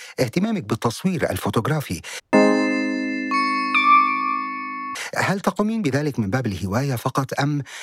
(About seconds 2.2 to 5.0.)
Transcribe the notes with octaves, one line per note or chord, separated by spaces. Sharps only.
G#3 C4 D#4 A6 C7 E7
C#6 C#7
D6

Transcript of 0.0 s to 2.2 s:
اهتمامك بالتصوير الفوتوغرافي،